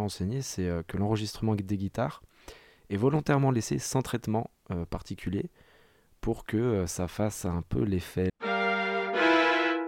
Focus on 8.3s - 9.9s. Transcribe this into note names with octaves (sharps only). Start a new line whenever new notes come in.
G3 A#4 F5
E4 F4 A#4 B4 E5 G#5